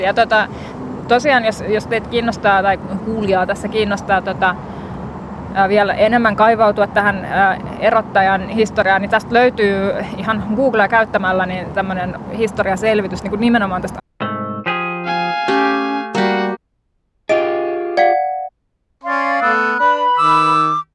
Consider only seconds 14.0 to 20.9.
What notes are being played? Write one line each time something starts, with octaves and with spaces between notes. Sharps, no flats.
C2 G#2 A3
F3 G4 G#4
F5 G#5
A3 C#4 G4
G3 A#3 F#4 G4 F#5
F4 G4 G#4 D#5 D7
D5 F5 F#5
C#4 D5 F5 C6
A3 B3 E6 F#6
D4 B4 B5
D#3 D6 E6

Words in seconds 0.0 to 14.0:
Ja tota, tosiaan, jos, jos teitä kiinnostaa tai kuulijaa tässä kiinnostaa tota, vielä enemmän kaivautua tähän erottajan historiaan, niin tästä löytyy ihan Googlea käyttämällä niin tämmöinen historiaselvitys niin kuin nimenomaan tästä